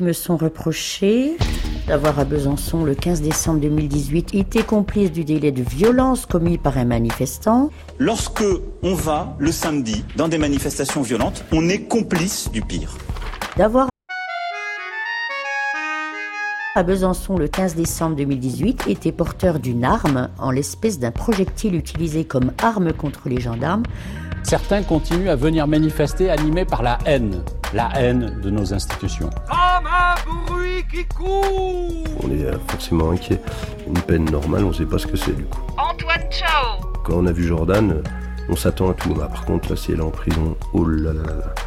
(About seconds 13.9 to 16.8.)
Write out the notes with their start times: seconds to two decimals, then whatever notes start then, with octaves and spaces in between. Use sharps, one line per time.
14.09 F#5
14.28 F5
14.53 G#4
14.78 F#4
14.92 A5
15.04 A#5
15.29 C#5
15.44 G#5
15.74 D#4
16.13 G#4
16.32 G#5
16.59 A5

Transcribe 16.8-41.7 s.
à Besançon le 15 décembre 2018 été porteur d'une arme, en l'espèce d'un projectile utilisé comme arme contre les gendarmes. Certains continuent à venir manifester animés par la haine, la haine de nos institutions. Comme un bruit qui court On est euh, forcément inquiet. Une peine normale, on ne sait pas ce que c'est du coup. Antoine Chao Quand on a vu Jordan, on s'attend à tout. Bah, par contre, là, si elle est en prison, oh là là là là.